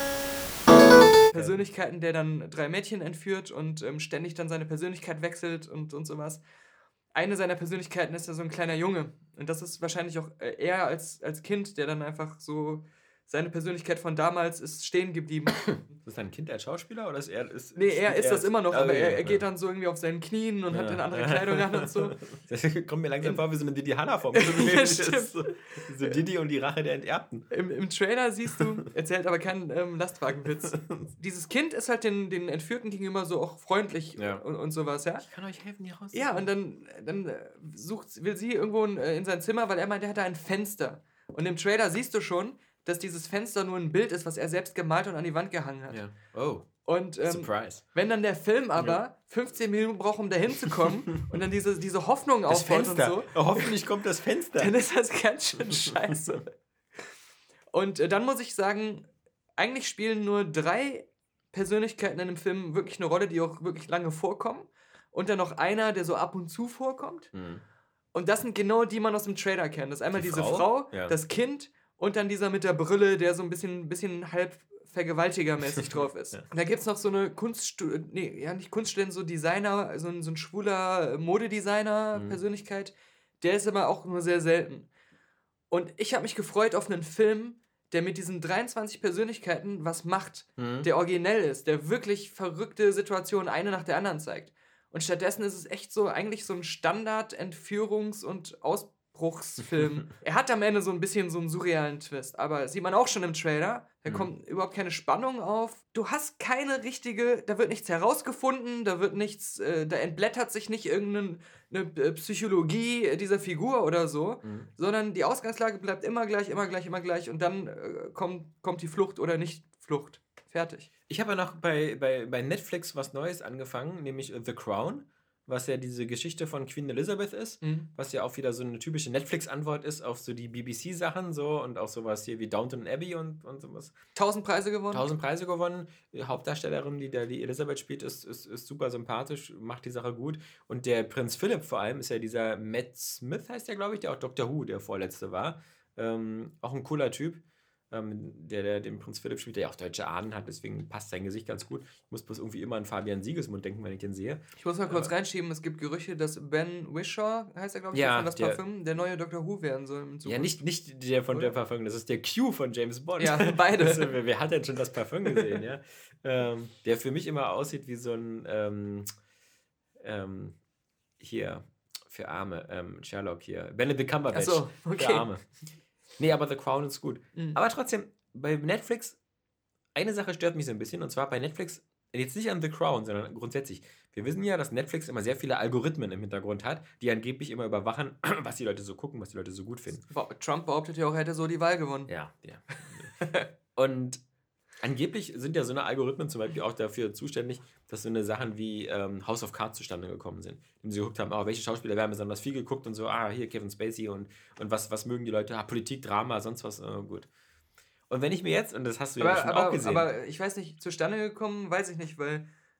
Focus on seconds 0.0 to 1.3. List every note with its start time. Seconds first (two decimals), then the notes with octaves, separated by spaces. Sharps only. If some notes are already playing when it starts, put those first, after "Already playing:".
Already playing: C#4
0.68 E2 E3 A3 C#4
0.79 C#5
0.90 B4
1.01 A4
1.13 A4